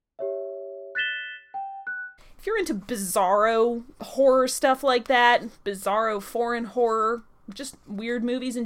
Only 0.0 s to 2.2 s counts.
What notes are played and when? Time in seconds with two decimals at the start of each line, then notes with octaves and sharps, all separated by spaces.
0.19 G4 C#5 E5
0.95 F#6 A6 B6 E7 G7
1.54 G5
1.87 F#6